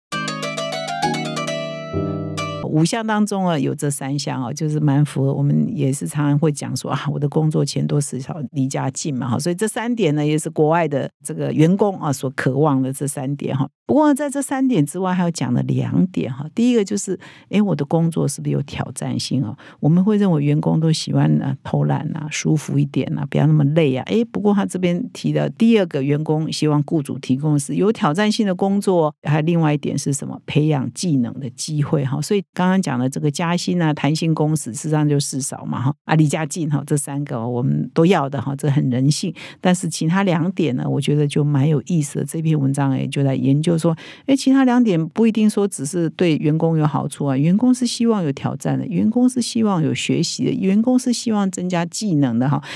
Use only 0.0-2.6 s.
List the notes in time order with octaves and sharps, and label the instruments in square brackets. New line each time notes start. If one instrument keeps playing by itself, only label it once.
[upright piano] D#3 G#3 C4 [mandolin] C5 D5
[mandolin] C#5 D#5
D5 E5
D5 E5
E5 F#5
F5 G5
[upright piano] D#3 F#3 A#3 C#4 [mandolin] F#5 G#5
[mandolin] E5 F#5
D#5 F5
D5 E5
D5 E5
[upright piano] G2 D#3 G3
[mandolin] D5 E5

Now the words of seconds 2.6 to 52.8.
五项当中啊，有这三项哦，就是蛮符合。我们也是常常会讲。说啊，我的工作钱多事少，离家近嘛，哈，所以这三点呢，也是国外的这个员工啊所渴望的这三点哈。不过在这三点之外，还有讲了两点哈。第一个就是，哎，我的工作是不是有挑战性哦？我们会认为员工都喜欢啊偷懒啊，舒服一点啊，不要那么累啊。哎，不过他这边提的第二个员工希望雇主提供的是有挑战性的工作，还有另外一点是什么？培养技能的机会哈。所以刚刚讲的这个加薪啊、弹性工时，事实上就事少嘛哈。啊，离家近哈，这三个我们都要的哈，这很人性。但是其他两点呢，我觉得就蛮有意思的。这篇文章哎，就在研究。说，哎，其他两点不一定说只是对员工有好处啊。员工是希望有挑战的，员工是希望有学习的，员工是希望增加技能的哈。